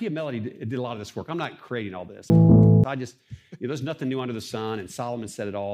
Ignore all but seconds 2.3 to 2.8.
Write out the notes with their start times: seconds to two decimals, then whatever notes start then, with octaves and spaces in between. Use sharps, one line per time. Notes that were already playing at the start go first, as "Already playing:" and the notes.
Already playing: A2 E3
2.49 A2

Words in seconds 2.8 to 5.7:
I just, you know, there's nothing new under the sun, and Solomon said it all.